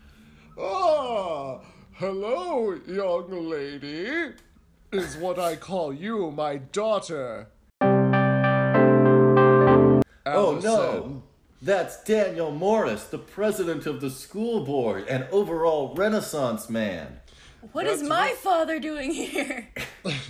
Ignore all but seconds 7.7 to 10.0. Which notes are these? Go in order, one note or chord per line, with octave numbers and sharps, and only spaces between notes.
C3 G3 C4 D5 G5
D5 G5
D5 G5
C3 A3 D4 C5 E5
G4 C5
G4 C5
D5
E2 C3 A3 D4 G4 C5